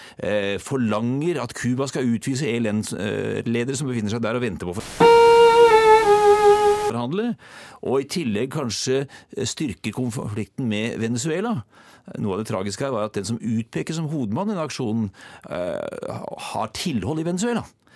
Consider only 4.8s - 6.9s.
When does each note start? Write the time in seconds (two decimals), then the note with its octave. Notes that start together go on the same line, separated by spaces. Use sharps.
5.01 A#4
5.71 A4
6.06 G#4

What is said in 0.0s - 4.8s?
eh, forlanger at Cuba skal utvise ELN-ledere som befinner seg der og venter på å